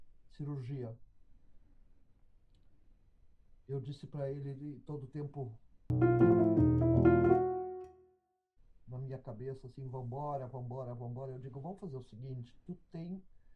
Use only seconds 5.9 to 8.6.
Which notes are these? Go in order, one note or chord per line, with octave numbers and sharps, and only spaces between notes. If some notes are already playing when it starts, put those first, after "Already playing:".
Already playing: B1
F4
A2 F3 F4
F4
E4
E1 D#4
E4
E2 B2 G#3
F4
F4
F#4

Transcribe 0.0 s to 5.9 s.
cirurgia eu disse para ele, todo tempo